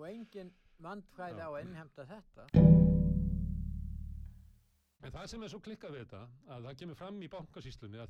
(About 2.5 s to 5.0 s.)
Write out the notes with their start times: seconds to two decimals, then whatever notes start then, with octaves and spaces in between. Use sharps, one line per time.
2.54 D1 E3 G3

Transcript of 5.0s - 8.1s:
En það sem er svo klikkað við þetta, að það kemur fram í bankasýslunni að